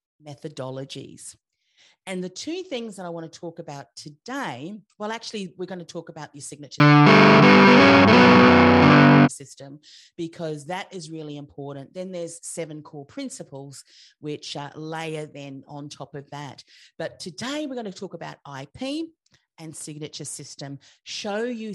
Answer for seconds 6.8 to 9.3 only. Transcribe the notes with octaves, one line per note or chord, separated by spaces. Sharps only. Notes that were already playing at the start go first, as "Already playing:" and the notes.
Already playing: D3
G3 A3
G3 B3
B3
G2 C#4
A3
F#3 B3
F#2
D3